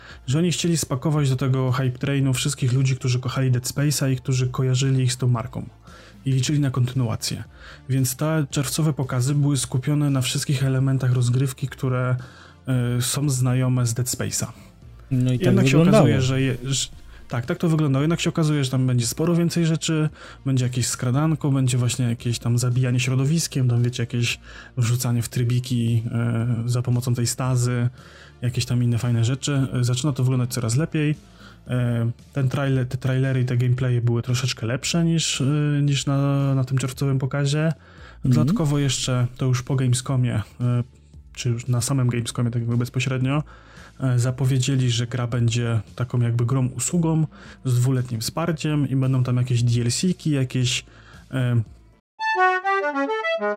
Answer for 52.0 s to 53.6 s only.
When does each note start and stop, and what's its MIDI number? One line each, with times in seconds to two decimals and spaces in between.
52.20 52.35 81
52.37 52.57 66
52.64 52.79 67
52.81 52.89 62
52.94 53.04 61
53.08 53.20 69
53.23 53.34 76
53.40 53.52 56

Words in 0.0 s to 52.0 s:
że oni chcieli spakować do tego hype trainu wszystkich ludzi, którzy kochali Dead Space'a i którzy kojarzyli ich z tą marką i liczyli na kontynuację. Więc te czerwcowe pokazy były skupione na wszystkich elementach rozgrywki, które są znajome z Dead Space'a. No i tak Jednak się okazuje, że, je, że tak, tak to wyglądało. Jednak się okazuje, że tam będzie sporo więcej rzeczy, będzie jakieś skradanko, będzie właśnie jakieś tam zabijanie środowiskiem, tam wiecie, jakieś wrzucanie w trybiki y, za pomocą tej stazy, jakieś tam inne fajne rzeczy. Zaczyna to wyglądać coraz lepiej. Ten trailer, te trailery i te gameplaye były troszeczkę lepsze niż, niż na, na tym czerwcowym pokazie. Mhm. Dodatkowo jeszcze, to już po Gamescomie, czy już na samym Gamescomie, tak jakby bezpośrednio, zapowiedzieli, że gra będzie taką jakby grą usługą z dwuletnim wsparciem i będą tam jakieś DLC-ki, jakieś e,